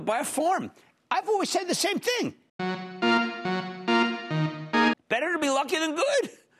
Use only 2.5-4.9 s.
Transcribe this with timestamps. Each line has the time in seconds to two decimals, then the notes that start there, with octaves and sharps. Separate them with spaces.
2.59 F#3
3.02 A#3 F4
3.45 F#3
3.88 A#3 F4
4.30 D#3
4.73 A#3 D#4 G#4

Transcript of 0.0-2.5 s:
buy a farm. I've always said the same thing.